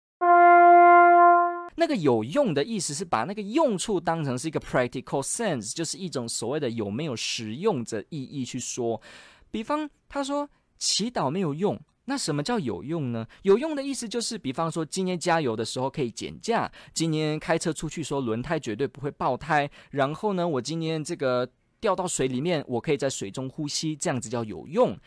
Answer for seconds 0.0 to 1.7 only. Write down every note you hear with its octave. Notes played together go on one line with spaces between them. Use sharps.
F4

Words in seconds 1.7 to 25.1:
那个有用的意思是把那个用处当成是一个 practical sense，就是一种所谓的有没有实用的意义去说。比方他说。祈祷没有用，那什么叫有用呢？有用的意思就是，比方说今天加油的时候可以减价，今天开车出去说轮胎绝对不会爆胎，然后呢，我今天这个掉到水里面，我可以在水中呼吸，这样子叫有用。